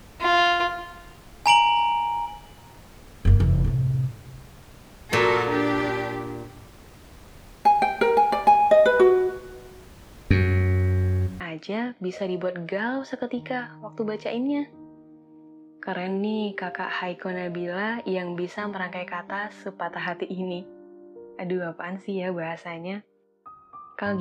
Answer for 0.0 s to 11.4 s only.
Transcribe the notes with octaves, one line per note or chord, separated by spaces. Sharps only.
F4
G#5 A#5 D7 F#7
F#1 A#3
F1 E3
A2 C3
A#2 F#4 A4 A#4
D4 G4
G#5
G5
A#4
G#5
D5
G#5
D#5
B4
F#4
F#2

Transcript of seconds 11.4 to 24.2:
aja bisa dibuat galau seketika waktu bacainnya. Keren nih kakak Haiko Nabila yang bisa merangkai kata sepatah hati ini. Aduh apaan sih ya bahasanya? Kalau